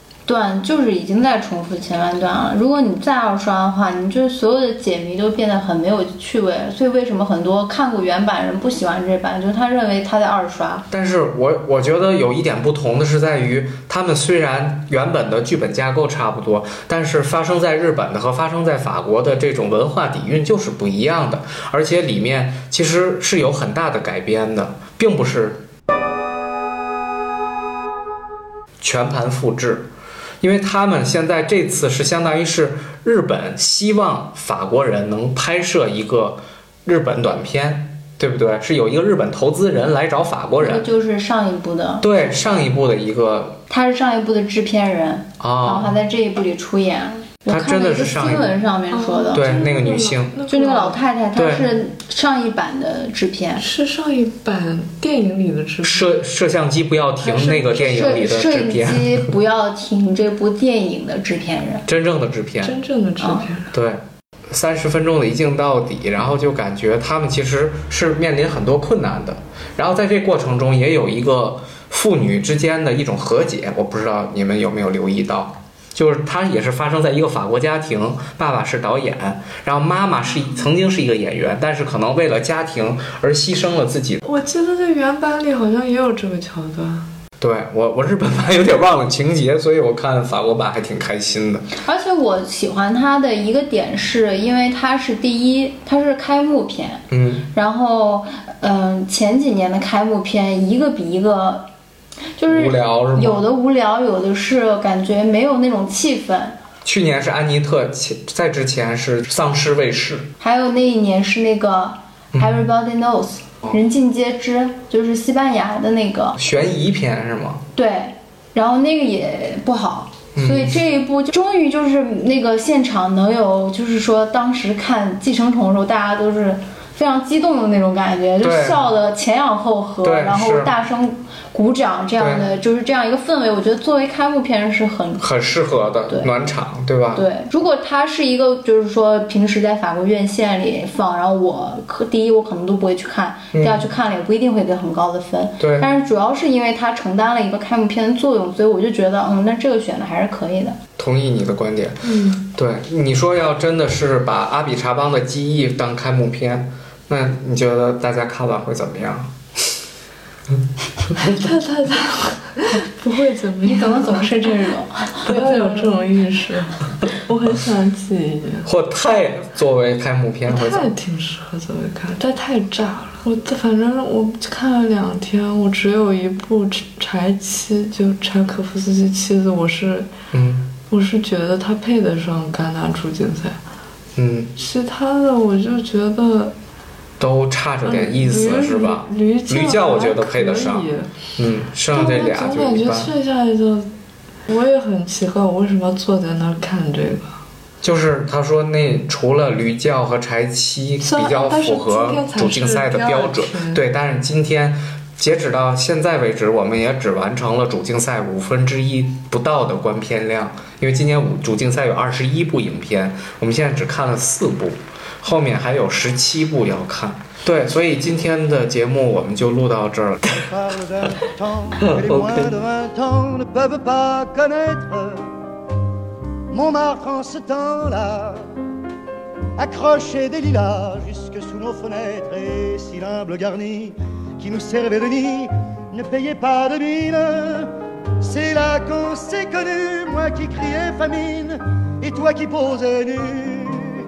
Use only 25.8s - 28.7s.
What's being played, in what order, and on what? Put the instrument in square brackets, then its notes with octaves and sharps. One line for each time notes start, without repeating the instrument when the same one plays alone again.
[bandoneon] B3 D#6 [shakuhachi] G#4 [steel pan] D5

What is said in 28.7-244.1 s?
全盘复制。因为他们现在这次是相当于是日本希望法国人能拍摄一个日本短片，对不对？是有一个日本投资人来找法国人，就是上一部的，对上一部的一个他是上一部的制片人，然后啊他，在这一部里出演。我他真的是上一部新闻上面说的，对那个女星，就那个老太太，她是上一版的制片，是上一版电影里的制片，摄摄像机不要停那个电影里的摄摄影制片，机 不要停这部电影的制片人。真正的制片，真正的制片。对，三十分钟的一镜到底，然后就感觉他们其实是面临很多困难的，然后在这过程中也有一个父女之间的一种和解，我不知道你们有没有留意到。就是它也是发生在一个法国家庭，爸爸是导演，然后妈妈是曾经是一个演员，但是可能为了家庭而牺牲了自己。我记得在原版里好像也有这个桥段。对我，我日本版有点忘了情节，所以我看法国版还挺开心的。而且我喜欢它的一个点是，因为它是第一，它是开幕片，嗯，然后嗯、前几年的开幕片一个比一个就是无聊是吗？有的无聊，有的是感觉没有那种气氛。去年是安妮特，前在之前是丧尸卫士。还有那一年是那个 嗯 Everybody Knows、人尽皆知，就是西班牙的那个，悬疑片是吗？对，然后那个也不好。嗯所以这一部就终于就是那个现场能有，就是说当时看《寄生虫》的时候，大家都是非常激动的那种感觉，就笑的前仰后合，然后大声鼓掌这样的，就是这样一个氛围。我觉得作为开幕片是很很适合的对暖场，对吧？对，如果它是一个，就是说平时在法国院线里放，然后我可第一我可能都不会去看，第二去看了也不一定会给很高的分。嗯对但是主要是因为它承担了一个开幕片的作用，所以我就觉得，嗯，那这个选的还是可以的。同意你的观点。嗯，对，你说要真的是把阿比查邦的记忆当开幕片，那你觉得大家看完会怎么样？他他他不会怎么样，你怎么总是这种？不要有这种意识。我很喜欢记忆，或太作为开幕片会太？挺适合作为看，但太炸了。我反正我看了两天，我只有一部柴妻，就柴可夫斯基妻子，我是嗯我是觉得他配得上戛纳主竞赛，嗯，其他的我就觉得都差着点意思，驴是吧？驴驴叫我觉得配得上嗯，剩下这俩但我总感觉就一般。剩下的就，我也很奇怪，我为什么要坐在那儿看这个？就是他说那除了驴叫和柴七比较符合主竞赛的标准，对，但是今天截止到现在为止，我们也只完成了主竞赛五分之一不到的观片量，因为今年五主竞赛有二十一部影片，我们现在只看了四部。后面还有十七部要看。对，所以今天的节目我们就录到这儿了。parle d'un temps que les moins de vingt ans ne peuvent pas connaître. Montmartre en ce temps-là accrochait des lilas jusque sous nos fenêtres et si l'humble garni qui nous servait de nid ne payait pas de mine. C'est là qu'on s'est connus, moi qui criais famine et toi qui posais nu.